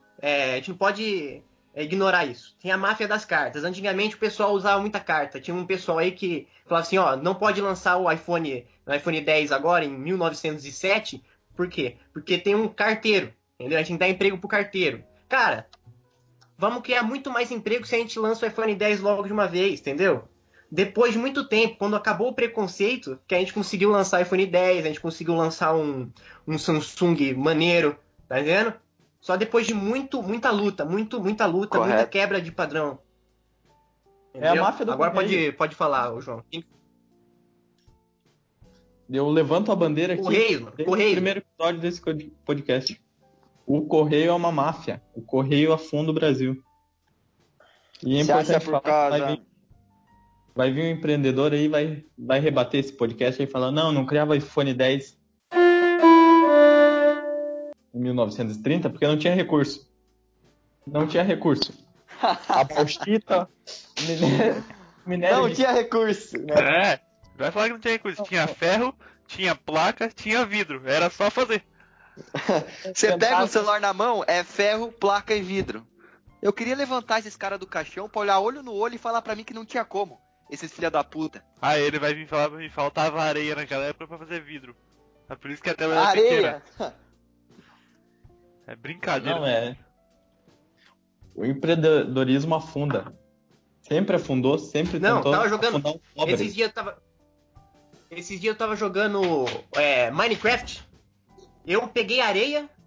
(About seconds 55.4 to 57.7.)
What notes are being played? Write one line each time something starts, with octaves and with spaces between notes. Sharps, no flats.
F4
E4
D4